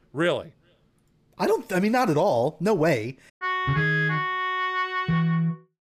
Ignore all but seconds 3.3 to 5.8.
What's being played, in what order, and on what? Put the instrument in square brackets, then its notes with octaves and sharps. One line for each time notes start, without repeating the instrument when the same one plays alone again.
[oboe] F#4
[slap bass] C#3
[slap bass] D#3 [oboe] G#4
[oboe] F#4
[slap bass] E3